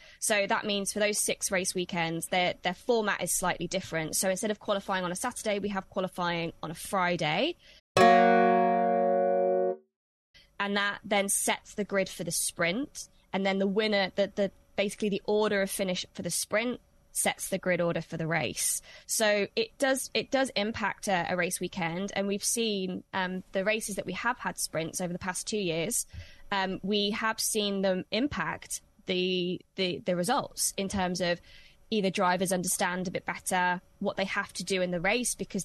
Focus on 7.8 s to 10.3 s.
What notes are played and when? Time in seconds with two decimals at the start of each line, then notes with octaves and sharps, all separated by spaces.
7.97 F#3 A#3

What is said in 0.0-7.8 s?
So that means for those six race weekends, their their format is slightly different. So instead of qualifying on a Saturday, we have qualifying on a Friday,